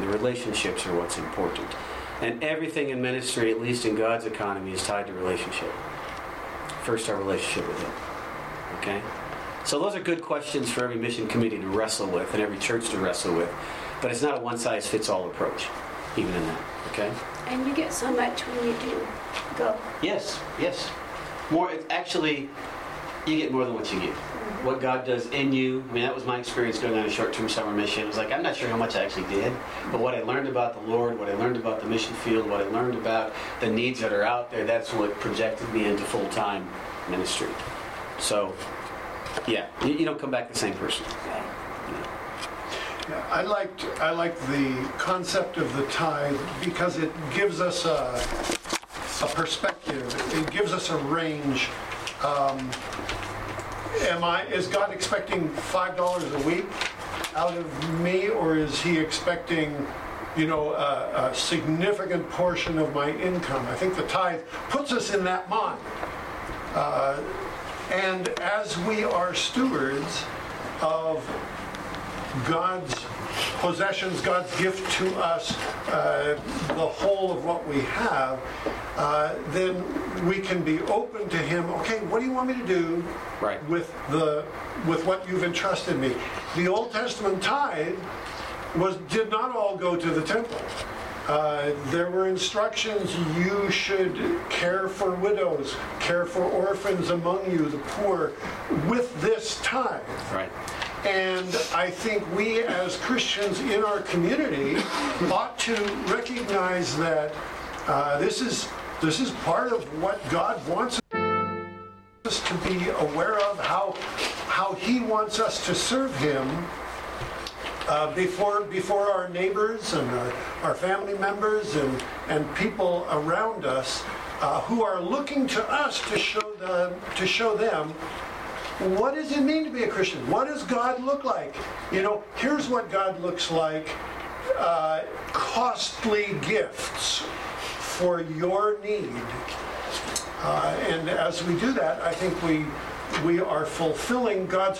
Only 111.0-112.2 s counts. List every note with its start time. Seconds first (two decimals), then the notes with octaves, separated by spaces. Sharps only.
111.13 G2 F3 A3 A4